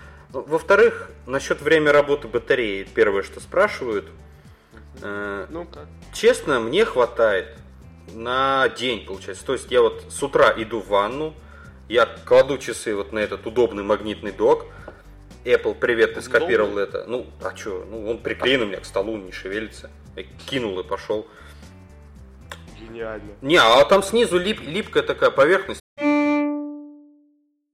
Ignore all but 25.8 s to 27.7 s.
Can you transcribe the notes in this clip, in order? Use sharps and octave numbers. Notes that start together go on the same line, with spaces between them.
D4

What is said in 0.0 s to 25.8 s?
Ну, во-вторых, насчет время работы батареи, первое, что спрашивают. Э, ну как? Честно, мне хватает на день, получается. То есть я вот с утра иду в ванну, я кладу часы вот на этот удобный магнитный док. Apple, привет, ты скопировал Долго? это. Ну, а что? Ну, он приклеен у меня к столу, не шевелится. Я кинул и пошел. Гениально. Не, а там снизу лип, липкая такая поверхность.